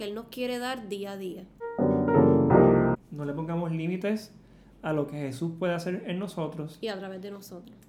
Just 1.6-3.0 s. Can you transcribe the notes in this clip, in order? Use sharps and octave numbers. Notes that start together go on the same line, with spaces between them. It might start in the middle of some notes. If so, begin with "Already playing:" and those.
Already playing: A#4
F#2 D3 G3 B3
A#4
F#2 C#3 E3 G3 A#3 A4
C2 C3 F3 A#3 D#4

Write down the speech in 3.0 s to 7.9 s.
No le pongamos límites a lo que Jesús puede hacer en nosotros, y a través de nosotros.